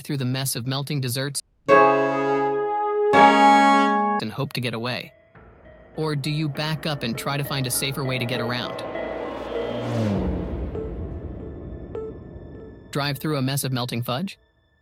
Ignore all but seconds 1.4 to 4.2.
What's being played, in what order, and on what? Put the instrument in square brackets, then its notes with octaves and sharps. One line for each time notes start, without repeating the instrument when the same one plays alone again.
[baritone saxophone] C#3 [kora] E4 C5 C#5 [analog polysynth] G#4
[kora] G#3 A#3 [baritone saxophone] C#4 [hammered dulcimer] C#5 G#5